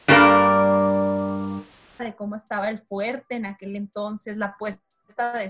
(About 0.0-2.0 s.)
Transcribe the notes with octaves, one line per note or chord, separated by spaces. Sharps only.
G2 G3 A#3 D4 A#4 D5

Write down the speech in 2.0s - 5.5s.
de cómo estaba el fuerte en aquel entonces, la puesta de